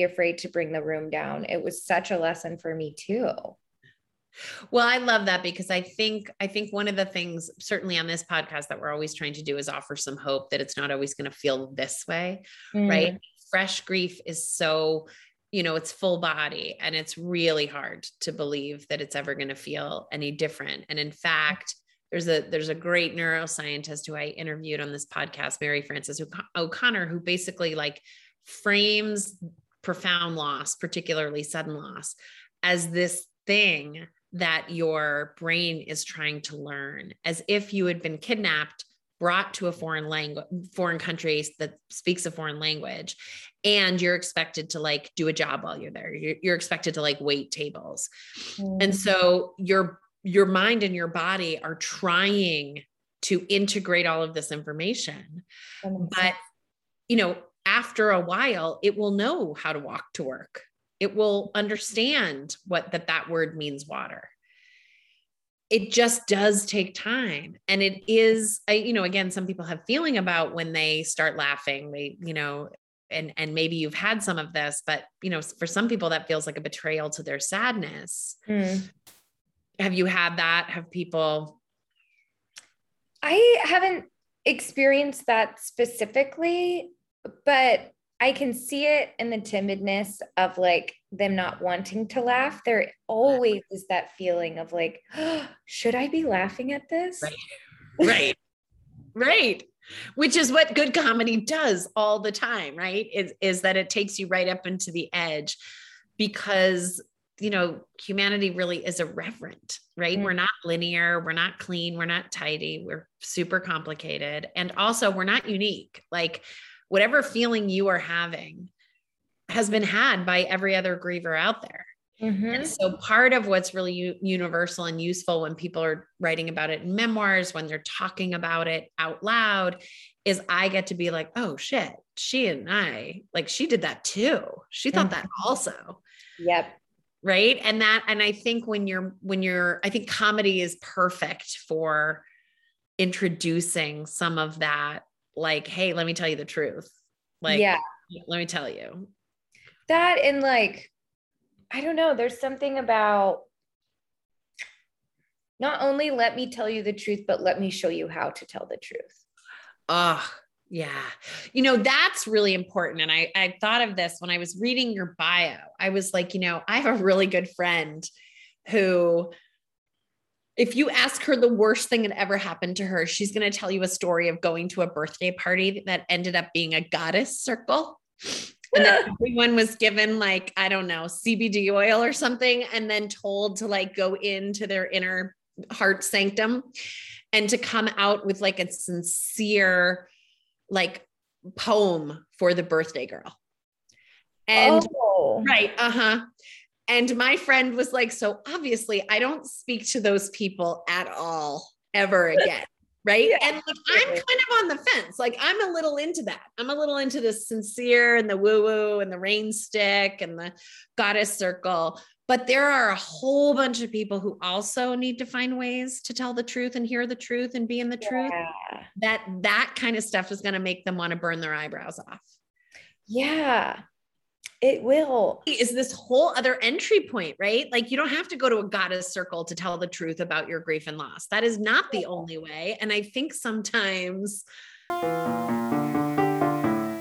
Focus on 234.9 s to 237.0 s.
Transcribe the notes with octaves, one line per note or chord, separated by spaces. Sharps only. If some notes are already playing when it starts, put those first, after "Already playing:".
Already playing: F4
E3
A#2
A#2
D3
D3
D3 G4
D3 F4
A2 E4